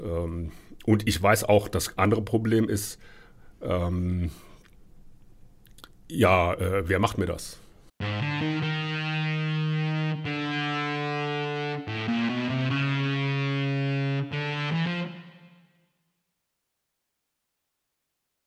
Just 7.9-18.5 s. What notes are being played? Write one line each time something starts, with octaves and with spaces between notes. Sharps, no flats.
G#2
D3
D#3
D#3
D3
A2
A#2
B2
C3
C#3
D3
E3
F3